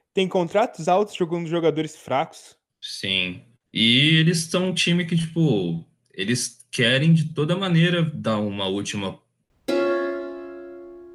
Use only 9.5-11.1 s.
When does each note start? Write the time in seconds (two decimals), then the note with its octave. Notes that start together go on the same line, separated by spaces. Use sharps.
9.68 C#4 F4 E5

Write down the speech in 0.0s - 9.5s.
Tem contratos altos jogando jogadores fracos. Sim. E eles são um time que, tipo, eles querem de toda maneira dar uma última